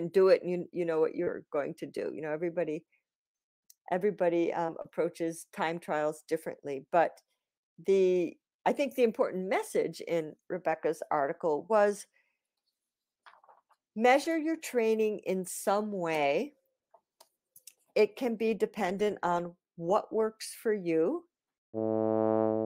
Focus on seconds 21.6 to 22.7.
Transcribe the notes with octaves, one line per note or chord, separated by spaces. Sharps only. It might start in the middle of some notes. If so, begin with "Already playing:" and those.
A2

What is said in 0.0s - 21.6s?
and do it and you you know what you're going to do you know everybody everybody um, approaches time trials differently but the i think the important message in rebecca's article was measure your training in some way it can be dependent on what works for you